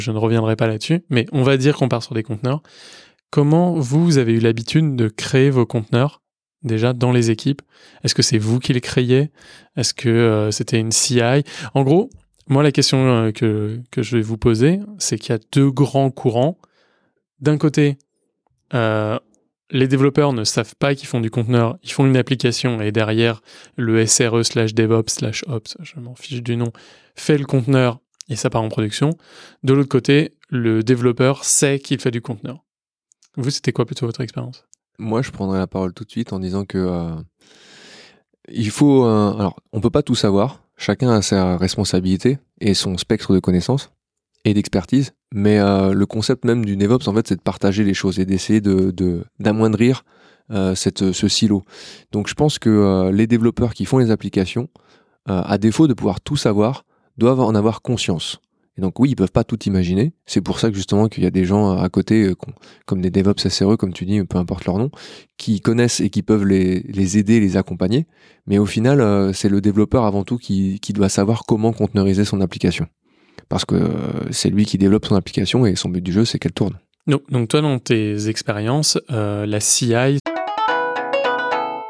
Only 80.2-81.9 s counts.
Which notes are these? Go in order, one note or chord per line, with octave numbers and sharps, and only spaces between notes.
E4
F#4
G#4
A4
C#3 E3 B3 B4
C#3 E3 B3
C#5
C#3 E3 B3 B4
B4
C#3 E3 B3 A4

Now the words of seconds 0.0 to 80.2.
je ne reviendrai pas là-dessus. Mais on va dire qu'on part sur des conteneurs. Comment vous avez eu l'habitude de créer vos conteneurs déjà dans les équipes? Est-ce que c'est vous qui les créiez? Est-ce que euh, c'était une CI En gros, moi la question euh, que, que je vais vous poser, c'est qu'il y a deux grands courants. D'un côté, euh, les développeurs ne savent pas qu'ils font du conteneur, ils font une application et derrière le SRE slash DevOps slash Ops, je m'en fiche du nom, fait le conteneur et ça part en production. De l'autre côté, le développeur sait qu'il fait du conteneur. Vous, c'était quoi plutôt votre expérience? Moi, je prendrais la parole tout de suite en disant que euh, il faut. Euh, alors, on peut pas tout savoir. Chacun a sa responsabilité et son spectre de connaissances et d'expertise. Mais euh, le concept même du DevOps, en fait, c'est de partager les choses et d'essayer de, d'amoindrir euh, cette, ce silo. Donc je pense que euh, les développeurs qui font les applications, à défaut de pouvoir tout savoir, doivent en avoir conscience. Et donc oui, ils peuvent pas tout imaginer. C'est pour ça que justement qu'il y a des gens à côté, comme des DevOps SRE, comme tu dis, peu importe leur nom, qui connaissent et qui peuvent les, les aider, les accompagner. Mais au final, c'est le développeur avant tout qui, qui doit savoir comment conteneuriser son application parce que euh, c'est lui qui développe son application et son but du jeu, c'est qu'elle tourne. Donc, donc, toi, dans tes expériences, euh, la CI